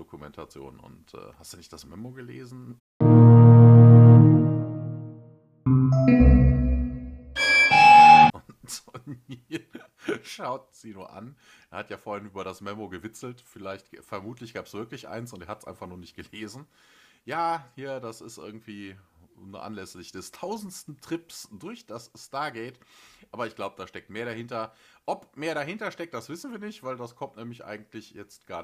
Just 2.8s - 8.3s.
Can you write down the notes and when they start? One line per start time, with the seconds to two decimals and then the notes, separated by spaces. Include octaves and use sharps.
3.01 A#2 D#3
5.66 C3
5.92 E5
6.08 B3
6.20 C2
7.37 G#6 D7
7.72 D#2 G5 G#5 E7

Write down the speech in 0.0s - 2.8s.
Dokumentation? Und äh, hast du nicht das Memo gelesen?